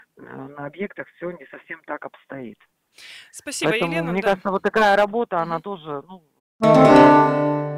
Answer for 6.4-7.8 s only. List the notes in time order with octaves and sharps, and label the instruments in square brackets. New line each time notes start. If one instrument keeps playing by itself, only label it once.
[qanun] D#3 [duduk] A3
[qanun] D3 [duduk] C4
[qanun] C3 [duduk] D4
[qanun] D3